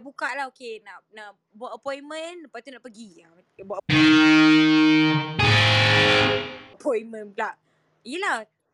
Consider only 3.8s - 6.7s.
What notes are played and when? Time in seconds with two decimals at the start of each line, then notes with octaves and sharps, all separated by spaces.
3.90 D#3
5.39 C4 G#4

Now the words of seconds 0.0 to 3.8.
buka lah, okay. Nak nak buat appointment, lepas tu nak pergi. Ah, Buat